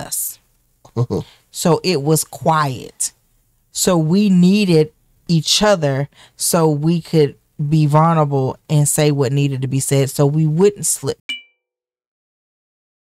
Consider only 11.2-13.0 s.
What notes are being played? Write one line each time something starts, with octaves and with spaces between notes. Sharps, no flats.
D7 F#7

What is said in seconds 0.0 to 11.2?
us. Uh-huh. so it was quiet. So we needed each other so we could be vulnerable and say what needed to be said so we wouldn't slip